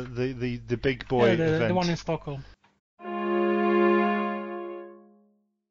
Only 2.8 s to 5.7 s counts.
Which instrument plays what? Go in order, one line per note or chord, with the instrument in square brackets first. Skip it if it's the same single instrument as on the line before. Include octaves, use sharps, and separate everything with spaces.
[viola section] G#3 F4 C#5